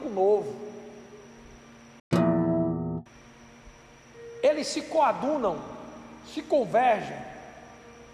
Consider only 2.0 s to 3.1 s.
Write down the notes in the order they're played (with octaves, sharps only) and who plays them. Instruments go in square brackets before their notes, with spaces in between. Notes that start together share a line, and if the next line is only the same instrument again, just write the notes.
[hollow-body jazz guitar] E2 A#2 [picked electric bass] F3 [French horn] E4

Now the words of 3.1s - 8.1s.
Eles se coadunam se convergem.